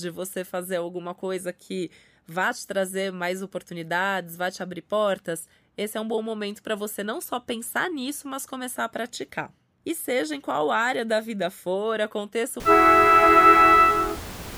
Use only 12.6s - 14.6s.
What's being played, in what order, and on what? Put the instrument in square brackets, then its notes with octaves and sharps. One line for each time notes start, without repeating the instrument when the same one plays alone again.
[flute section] E4 F#4 G#4 [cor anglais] E5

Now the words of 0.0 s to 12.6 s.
de você fazer alguma coisa que vá te trazer mais oportunidades, vá te abrir portas, esse é um bom momento para você não só pensar nisso, mas começar a praticar. E seja em qual área da vida for, aconteça